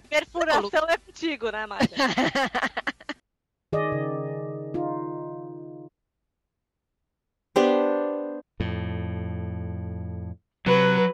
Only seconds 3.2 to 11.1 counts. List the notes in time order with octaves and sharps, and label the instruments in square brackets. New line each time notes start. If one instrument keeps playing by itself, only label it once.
[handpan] D#3 G#4 D5 D#5
C#3
D#4 F4
[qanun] B3 D4 C5 [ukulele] G4
[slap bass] F2 A2
[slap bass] C3 [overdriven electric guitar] F#3 [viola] B4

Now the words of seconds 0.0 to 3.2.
Perfuração é contigo, né, Mayra?